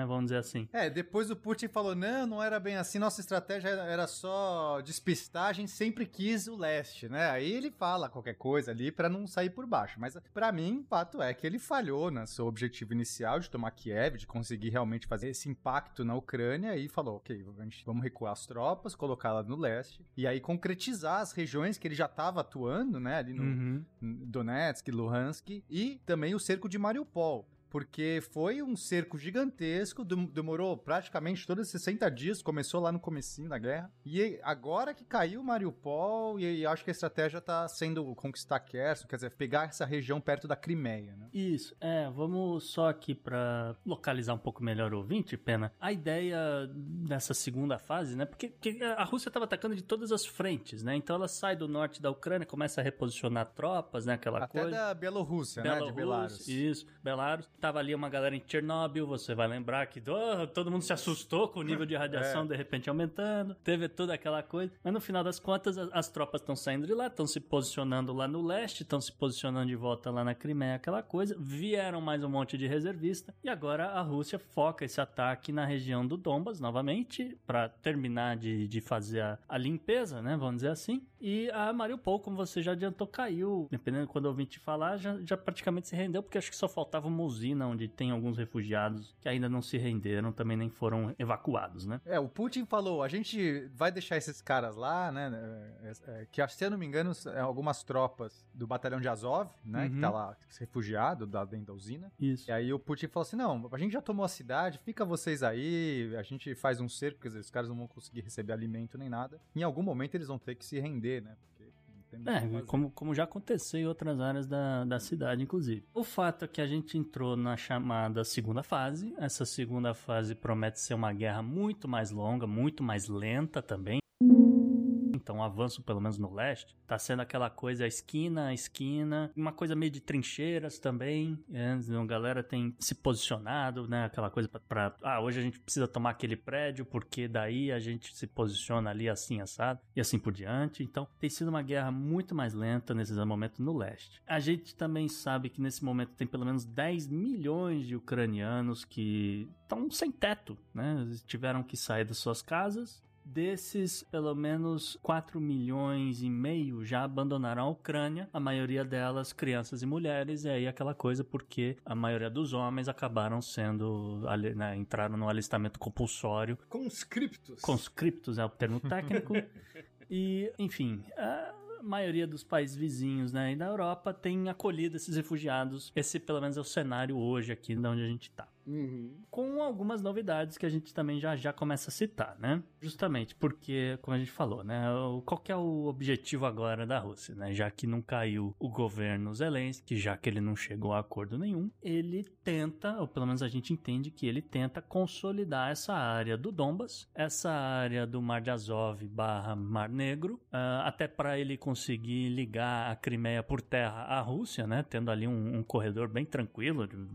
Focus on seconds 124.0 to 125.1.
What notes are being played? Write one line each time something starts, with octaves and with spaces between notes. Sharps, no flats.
B3
A#3 C4